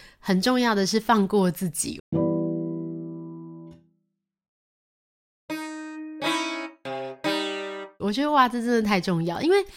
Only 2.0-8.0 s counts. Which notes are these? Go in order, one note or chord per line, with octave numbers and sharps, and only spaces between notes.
E3 G3 B3 E4 D5 B5
D#4
C#4 D#4 E4
C3
G3 D#4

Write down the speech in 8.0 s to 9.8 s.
我觉得哇，这真的太重要，因为